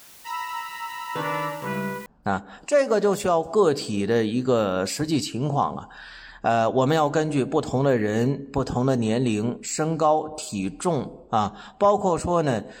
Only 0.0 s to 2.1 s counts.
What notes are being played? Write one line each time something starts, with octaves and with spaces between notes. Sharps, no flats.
A#5 B5 E6
D#3 D4 B4
C#2 G3 E4 B4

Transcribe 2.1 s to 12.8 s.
啊，这个就需要个体的一个实际情况了。呃，我们要根据不同的人、不同的年龄、身高、体重啊，包括说呢，